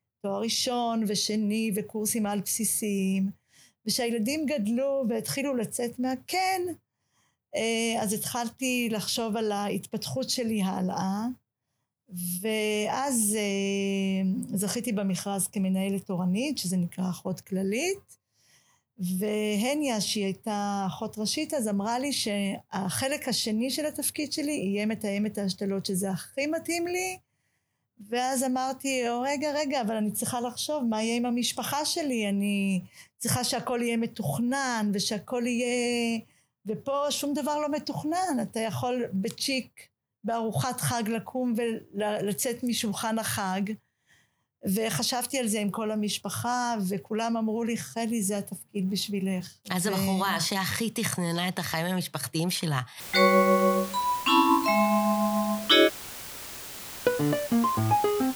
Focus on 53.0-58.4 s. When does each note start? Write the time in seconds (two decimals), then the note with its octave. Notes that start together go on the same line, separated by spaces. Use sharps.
53.14 G3 F#4 B4 C#5 C#6
53.94 B5
54.26 C4 C#4 E4 A5 B5 C6
54.64 G#3 E5 C6
55.70 D4 E4 F#4 G#4 C#5 D#5
57.07 B4
57.19 D3
57.33 D5
57.52 A#3
57.64 C6
57.77 A2
57.91 G#5
58.04 G#4
58.20 C4